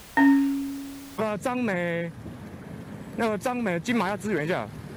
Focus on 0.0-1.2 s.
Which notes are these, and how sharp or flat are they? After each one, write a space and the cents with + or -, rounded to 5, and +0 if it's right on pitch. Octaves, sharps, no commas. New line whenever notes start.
C#4 +0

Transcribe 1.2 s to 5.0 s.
那个张美，那个张美金马要支援一下，